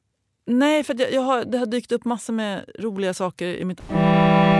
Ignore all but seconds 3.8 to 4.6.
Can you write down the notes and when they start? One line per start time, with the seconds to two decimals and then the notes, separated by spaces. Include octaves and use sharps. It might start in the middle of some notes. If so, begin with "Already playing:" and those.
3.92 E3 G3